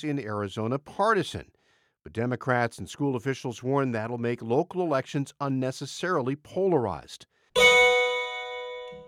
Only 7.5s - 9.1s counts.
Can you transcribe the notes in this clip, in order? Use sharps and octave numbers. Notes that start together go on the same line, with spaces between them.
B4 D#5 F#5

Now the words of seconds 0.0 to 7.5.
in Arizona partisan. But Democrats and school officials warn that'll make local elections unnecessarily polarized.